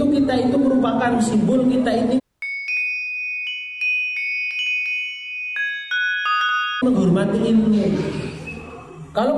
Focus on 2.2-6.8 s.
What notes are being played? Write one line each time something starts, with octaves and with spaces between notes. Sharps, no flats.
C#7
D#7
C#7
F#7
D#7
C#7
D#7
F#7
D#7
D#7
G#6
F#6
D#6
F#6
D#6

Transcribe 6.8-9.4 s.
menghormati ilmu. Kalau